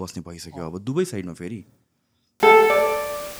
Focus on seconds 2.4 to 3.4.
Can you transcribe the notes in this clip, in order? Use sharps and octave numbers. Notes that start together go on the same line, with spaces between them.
A4
D5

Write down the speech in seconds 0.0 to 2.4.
बस्ने भइसक्यो। अब दुवै साइडमा फेरि?